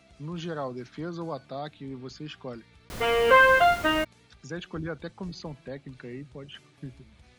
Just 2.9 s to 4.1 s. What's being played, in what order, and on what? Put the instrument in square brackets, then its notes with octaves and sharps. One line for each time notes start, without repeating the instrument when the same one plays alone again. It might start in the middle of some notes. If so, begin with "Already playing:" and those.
[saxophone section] A#3
C5
F5
D#4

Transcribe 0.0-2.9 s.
no geral, defesa ou ataque, você escolhe.